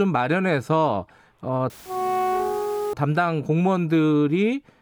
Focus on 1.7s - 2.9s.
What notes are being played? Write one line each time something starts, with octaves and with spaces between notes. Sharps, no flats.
B2 A3 F#4
G#4